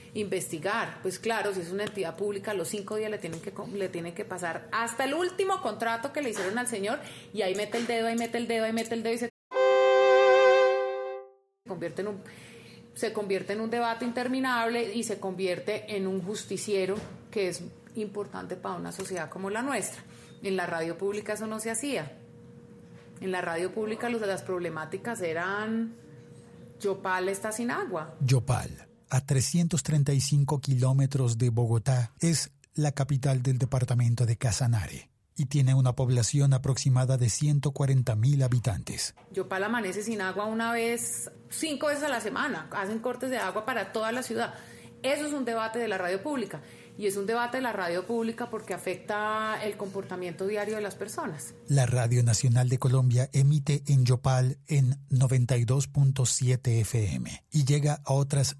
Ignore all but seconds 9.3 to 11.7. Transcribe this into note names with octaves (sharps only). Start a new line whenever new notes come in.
G4 C5